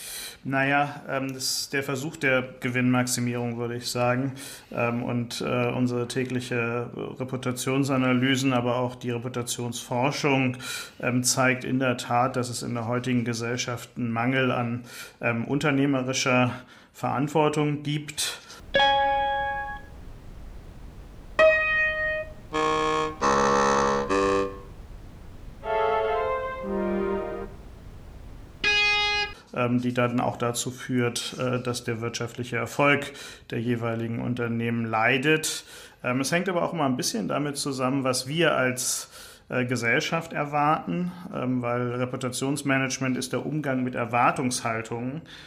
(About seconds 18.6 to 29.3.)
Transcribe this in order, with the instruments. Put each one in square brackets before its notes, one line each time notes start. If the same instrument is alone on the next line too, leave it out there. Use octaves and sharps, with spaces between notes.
[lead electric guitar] C#5 G#5
[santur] D#5
[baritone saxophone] D#3
C#2
G2
[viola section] G#4 A4 C#5 E5 F5
C5
G3 D#4 F4 A#4
[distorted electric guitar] G#4